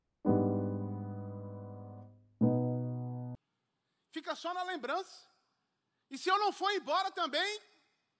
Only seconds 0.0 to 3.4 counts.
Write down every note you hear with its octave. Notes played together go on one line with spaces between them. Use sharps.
G#2 G3 B3 D4
B2 B3 D#4